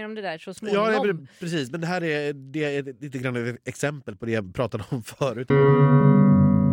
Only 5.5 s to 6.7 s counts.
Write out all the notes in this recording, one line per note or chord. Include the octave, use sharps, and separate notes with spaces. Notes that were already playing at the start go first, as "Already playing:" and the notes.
Already playing: C#3 B3
D3
G3
F#2